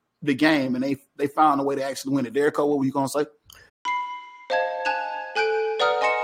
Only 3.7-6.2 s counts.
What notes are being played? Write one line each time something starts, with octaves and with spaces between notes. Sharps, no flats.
B5 C7
C5 D#5 F5 A5 G#6
G#5 A5 F#6 G#6 E7 F7
A4 G#5 F#6 G6 D7
B4 D5 F#5 A#5 D#6 F6
D#5 G#5 C6 A#6 C#7 E7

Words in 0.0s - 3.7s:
the game, and they they found a way to actually win it. Derek, what were you gonna say?